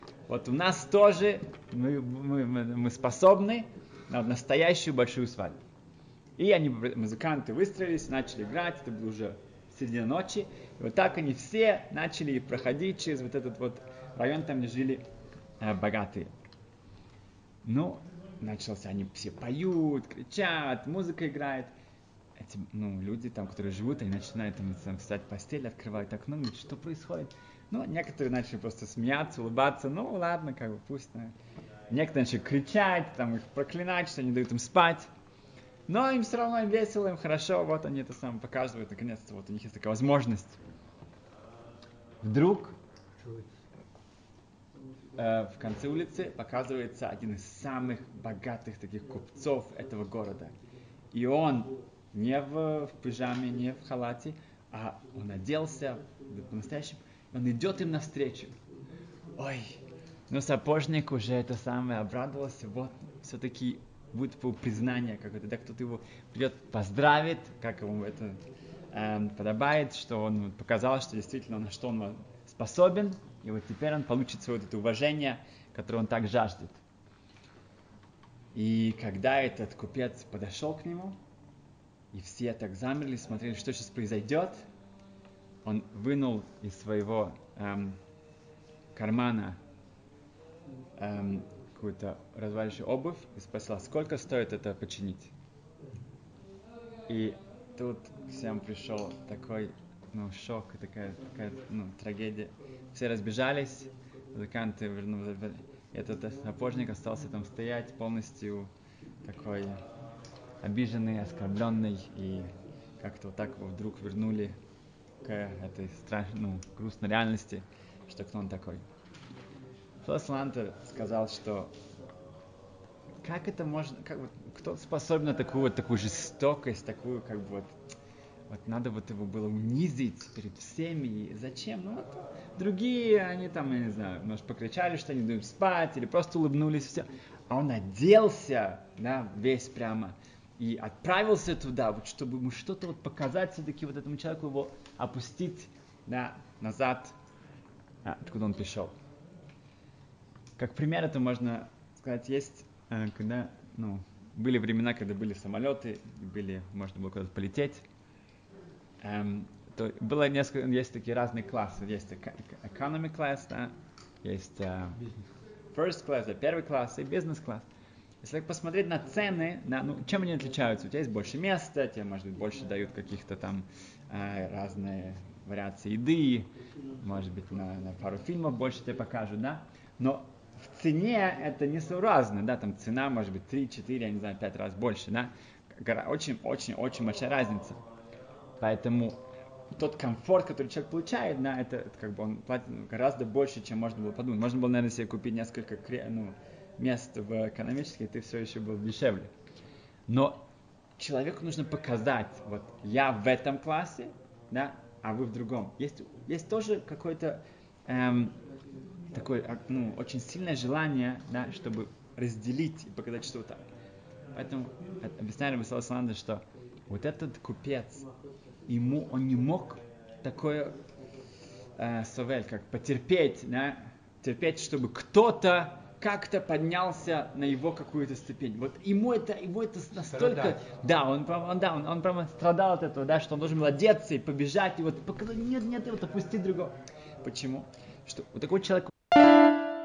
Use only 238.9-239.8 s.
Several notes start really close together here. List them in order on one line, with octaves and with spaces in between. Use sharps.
F5 D4 E5 E4